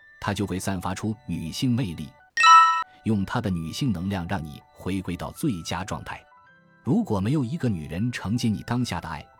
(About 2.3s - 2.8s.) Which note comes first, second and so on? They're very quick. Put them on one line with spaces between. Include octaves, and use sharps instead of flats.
A#6 E7 E6 B5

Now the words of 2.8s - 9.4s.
用她的女性能量让你回归到最佳状态。如果没有一个女人承接你当下的爱，